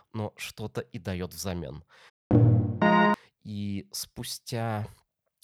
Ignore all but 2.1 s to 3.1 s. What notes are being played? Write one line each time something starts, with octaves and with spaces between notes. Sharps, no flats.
G2 A#2 D#3
F3 G#3 A#5